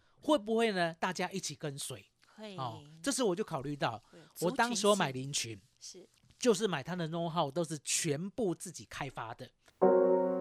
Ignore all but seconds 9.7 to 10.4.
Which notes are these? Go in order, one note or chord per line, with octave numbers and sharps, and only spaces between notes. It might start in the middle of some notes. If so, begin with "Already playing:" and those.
F#3 C4 F#4 A#4 C#5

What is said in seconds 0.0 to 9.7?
会不会呢？大家一起跟随会哦。这时我就考虑到，我当时候买林群，是 就是买它的 know how 都是全部自己开发的，